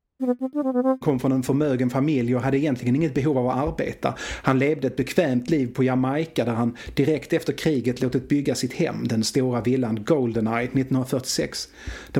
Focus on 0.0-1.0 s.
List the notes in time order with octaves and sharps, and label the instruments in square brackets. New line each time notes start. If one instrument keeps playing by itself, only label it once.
[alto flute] C4
B3
C4
D4
C4
B3
C4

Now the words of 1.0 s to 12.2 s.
kom från en förmögen familj och hade egentligen inget behov av att arbeta. Han levde ett bekvämt liv på Jamaica där han direkt efter kriget låtit bygga sitt hem, den stora villan Goldeneye 1946. Det